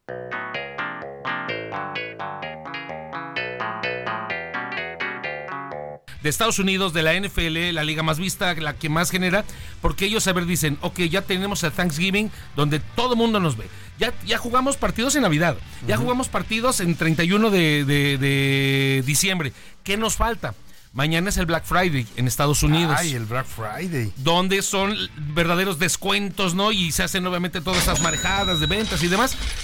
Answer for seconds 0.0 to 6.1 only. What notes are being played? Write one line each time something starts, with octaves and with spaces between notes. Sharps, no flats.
B1
A2 F#3 B3 D#4
C#2 G#4 A#4
C3 F3 A#3 D4
C#2
C3 F3 A#3 D4
A1 A#4 C5
G2 D3 F#3
A1 B4 C#5
G2 D3 F#3
D#2 G#4 A#4
C#3 E3
G#4 A#4
D#2
C#3 E3
B1 A4 B4
A2 F3 G#3
B1 A4 B4
A2 F3 G#3
E2 F4 G4
B2 G3 A#3 C#4
G4
E2 F#4 G#4
B2 G3 A#3 C#4 F#4 G#4
D2 F4 G4
C#3 F#3
D2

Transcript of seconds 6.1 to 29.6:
de Estados Unidos, de la NFL, la liga más vista, la que más genera. Porque ellos, a ver, dicen, ok, ya tenemos el Thanksgiving, donde todo mundo nos ve. Ya, ya jugamos partidos en Navidad. Ya jugamos partidos en 31 de, de- de diciembre. ¿Qué nos falta? Mañana es el Black Friday en Estados Unidos. Ay, el Black Friday. Donde son verdaderos descuentos, ¿no? Y se hacen obviamente todas estas marejadas de ventas y demás.